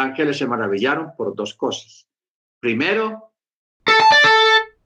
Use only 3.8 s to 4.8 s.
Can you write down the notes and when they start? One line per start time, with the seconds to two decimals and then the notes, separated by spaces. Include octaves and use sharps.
3.88 A4
4.00 A5
4.12 D5
4.24 A4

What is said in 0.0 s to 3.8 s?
ángeles se maravillaron por dos cosas. Primero,